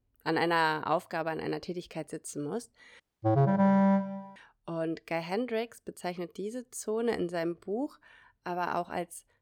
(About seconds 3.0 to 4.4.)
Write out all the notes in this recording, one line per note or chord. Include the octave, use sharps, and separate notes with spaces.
A2
C#3
G3
G3